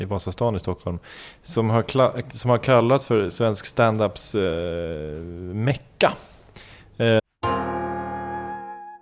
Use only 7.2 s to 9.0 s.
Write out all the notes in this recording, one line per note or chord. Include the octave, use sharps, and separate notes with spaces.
D#1 C4 F4 A#4 G#5